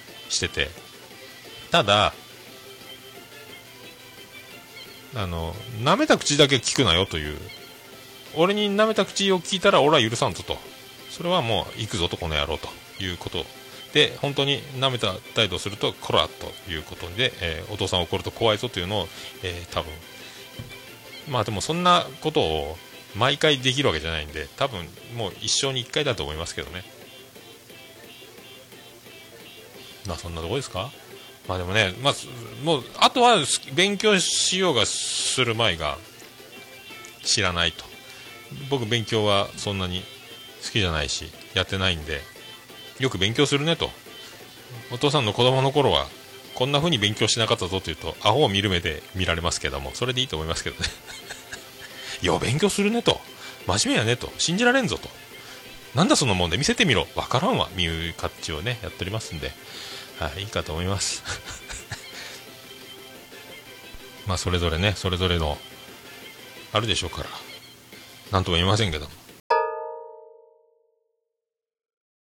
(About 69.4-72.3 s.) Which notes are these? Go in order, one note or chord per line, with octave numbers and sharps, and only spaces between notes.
A4 A#4 C5 D#5 A5 A#5